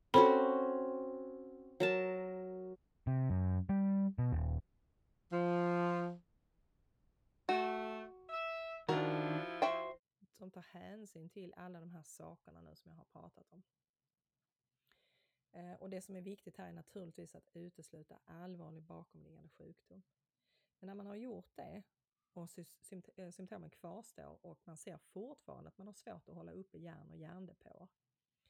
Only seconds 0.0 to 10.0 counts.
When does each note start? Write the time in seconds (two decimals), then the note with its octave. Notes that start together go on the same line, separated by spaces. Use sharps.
0.14 C4 C#4 F#4 A4 B5
1.80 F#3 A#4 A5
3.07 C3
3.30 F#2
3.69 G3
4.18 B2
4.33 D#1
5.32 F3
7.49 A3 F#4
8.29 E5
8.89 D#3 F3 D4 E4 F#4 A#4
9.62 F#4 C5 E5 G5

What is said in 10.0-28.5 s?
som tar hänsyn till alla de här sakerna nu som jag har pratat om. Eh, och det som är viktigt här är naturligtvis att utesluta allvarlig bakomliggande sjukdom. Men när man har gjort det och eh, symptomen kvarstår och man ser fortfarande att man har svårt att hålla uppe järn och järndepåer,